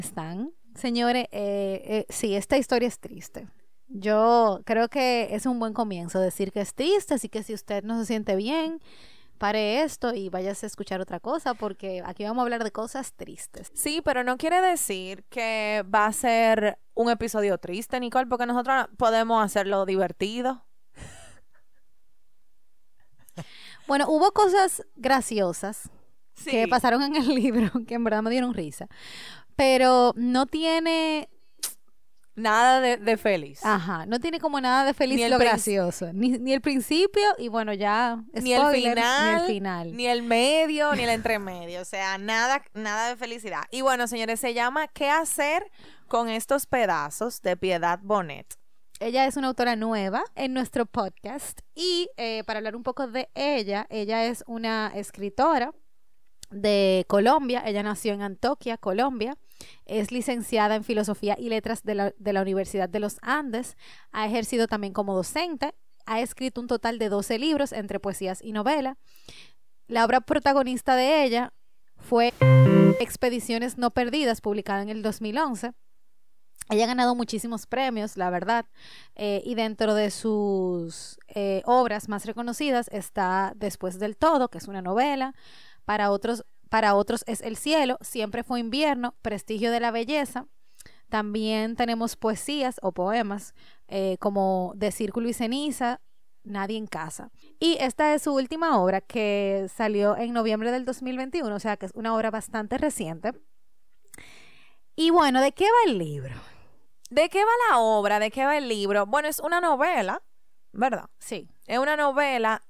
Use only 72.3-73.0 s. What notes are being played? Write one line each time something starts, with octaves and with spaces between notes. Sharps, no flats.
C3 C5
E3 G3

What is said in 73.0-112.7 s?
Expediciones no perdidas, publicada en el 2011. Ella ha ganado muchísimos premios, la verdad, eh, y dentro de sus eh, obras más reconocidas está Después del Todo, que es una novela, para otros, para otros es El Cielo, Siempre fue invierno, Prestigio de la Belleza. También tenemos poesías o poemas eh, como De Círculo y Ceniza, Nadie en casa. Y esta es su última obra que salió en noviembre del 2021, o sea que es una obra bastante reciente. Y bueno, ¿de qué va el libro? ¿De qué va la obra? ¿De qué va el libro? Bueno, es una novela, ¿verdad? Sí. Es una novela